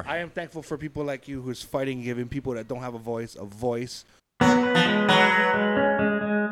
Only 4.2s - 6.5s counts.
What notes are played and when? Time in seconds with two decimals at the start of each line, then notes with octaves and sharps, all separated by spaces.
4.41 F#3 B3
4.63 B4
4.75 F3
4.86 G#3
5.09 F#3 B4
5.31 B4
5.54 G#3
5.77 C#4
5.99 G#3
6.21 G#3